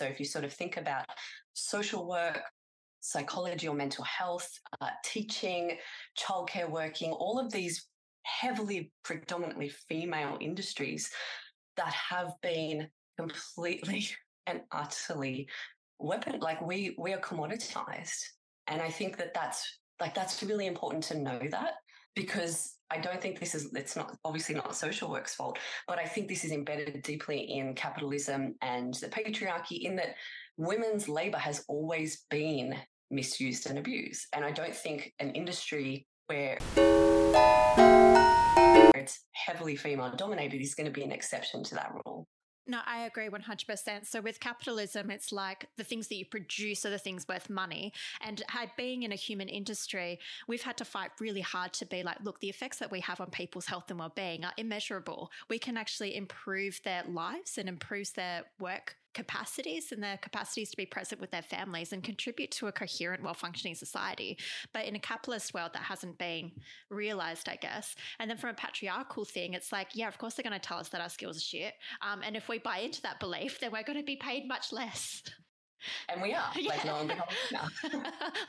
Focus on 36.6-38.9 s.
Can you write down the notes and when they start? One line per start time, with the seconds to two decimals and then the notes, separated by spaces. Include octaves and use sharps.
36.77 E4 G#4 C#5
37.34 D#5 F#5 A5 B5
37.77 A#3 F#4 G#4 E5 F5 G5
38.15 A#5 F#6
38.57 F4 E5 G5 A#5
38.74 D#4 E4 G4 A4 C#5